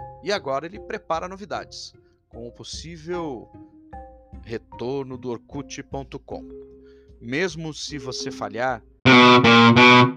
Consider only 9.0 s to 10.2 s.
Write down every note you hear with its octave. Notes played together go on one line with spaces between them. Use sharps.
C3
B2
A#2
B2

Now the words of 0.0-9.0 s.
E agora ele prepara novidades, com o possível retorno do Orkut.com. Mesmo se você falhar,